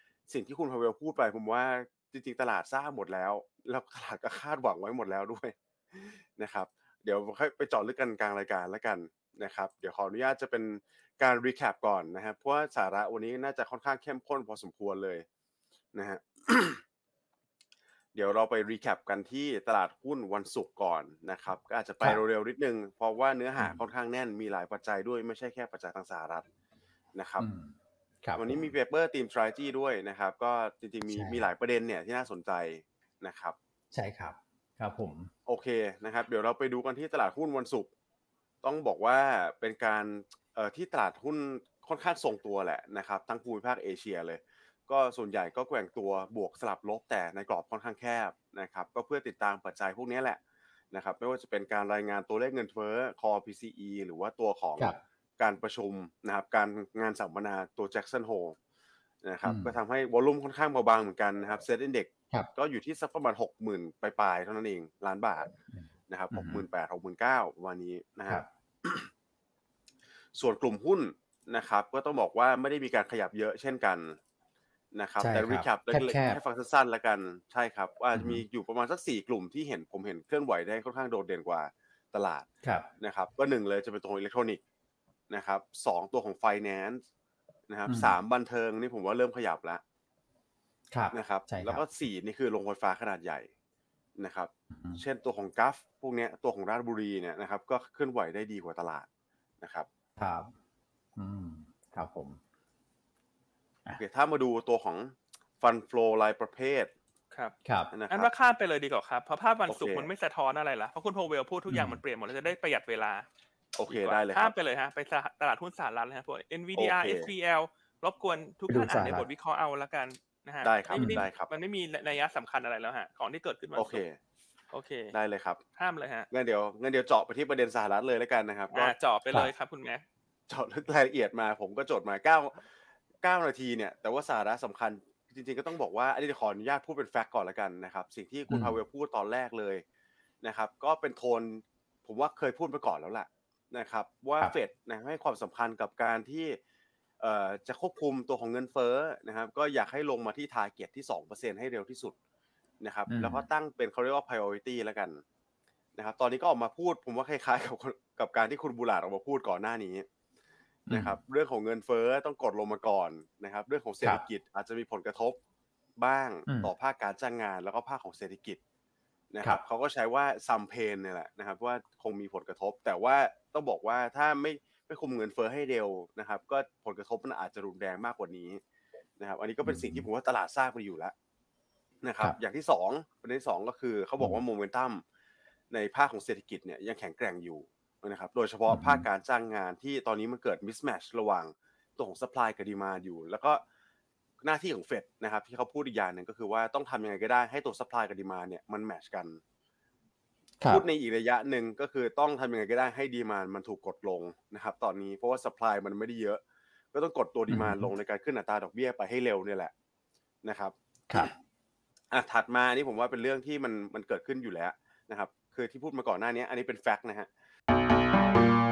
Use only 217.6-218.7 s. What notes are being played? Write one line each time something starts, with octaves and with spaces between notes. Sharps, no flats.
B1
B1
G3
A#2